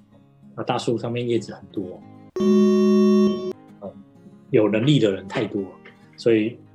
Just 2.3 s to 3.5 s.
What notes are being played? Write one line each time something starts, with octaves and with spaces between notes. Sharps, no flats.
G#3 F#4